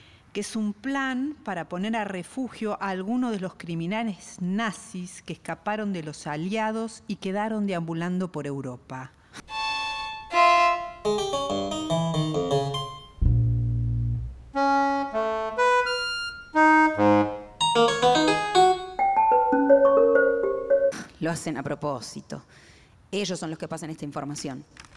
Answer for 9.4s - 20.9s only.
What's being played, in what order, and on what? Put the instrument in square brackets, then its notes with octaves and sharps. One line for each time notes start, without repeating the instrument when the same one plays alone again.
[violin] A5 C#6
F4 E5
[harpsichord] G#3
G4
C#4
G2
D#4
E3
D#3
F2
C#3
C6
[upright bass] A#1 A#2
[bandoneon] C#4
A3
B4
F6
D#4
G#2
[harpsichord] A#5
A#3
C#5
B3
D#4
G#4
F#4
[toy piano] G5
A5
B4
C#4
C#5
C#6
A#4
C5
G4
C#5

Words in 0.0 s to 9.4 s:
que es un plan para poner a refugio a algunos de los criminales nazis que escaparon de los aliados y quedaron deambulando por Europa.